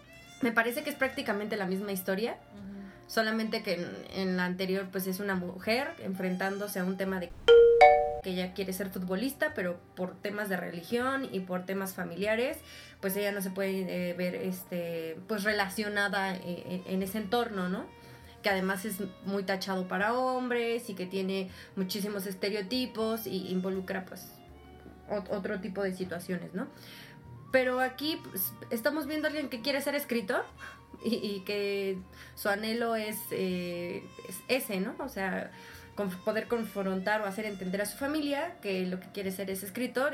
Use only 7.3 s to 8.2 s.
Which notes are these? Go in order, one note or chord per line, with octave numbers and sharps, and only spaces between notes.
A#4
D5 F#5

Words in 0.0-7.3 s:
Me parece que es prácticamente la misma historia. Uh -huh. Solamente que en, en, la anterior, pues es una mujer enfrentándose a un tema de